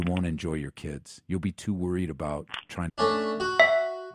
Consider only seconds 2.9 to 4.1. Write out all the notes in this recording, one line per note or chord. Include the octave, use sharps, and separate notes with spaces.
A3 C#4 D4
F#4
E5